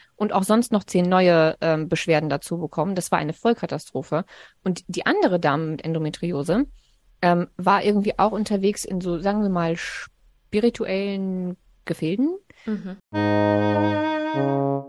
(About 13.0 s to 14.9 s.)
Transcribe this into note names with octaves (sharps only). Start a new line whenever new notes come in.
G#2 D#4
C#3